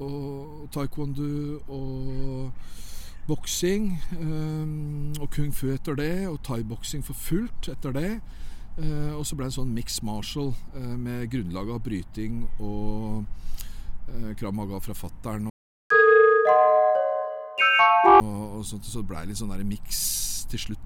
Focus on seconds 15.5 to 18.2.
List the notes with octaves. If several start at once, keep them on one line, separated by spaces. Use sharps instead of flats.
A4 A#4 D#6 G#6
D#5 F#5 C6
C#5
E6 G6 C#7 D#7 F7
F5 A5 C#6
F4 G4 F#5 G#5 B5 D6